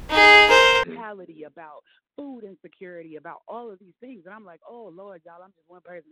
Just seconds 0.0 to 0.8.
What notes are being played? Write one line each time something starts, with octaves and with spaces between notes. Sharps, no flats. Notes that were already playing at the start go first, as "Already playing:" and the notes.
D#4 G#4
A#4 C5